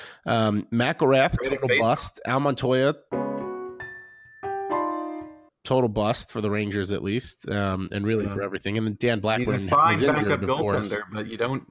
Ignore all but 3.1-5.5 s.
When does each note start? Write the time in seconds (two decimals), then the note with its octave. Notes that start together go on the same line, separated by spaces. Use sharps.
3.12 C#3 G#3 B3 C#5
3.40 F#4
3.80 A6
4.43 G4 G5
4.70 D#4 F4 D5 A5 B5 C6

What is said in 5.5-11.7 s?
total bust for the Rangers at least, um, and really Yeah. for everything. And then Dan He's Blackburn a fine backup goaltender, but you don't.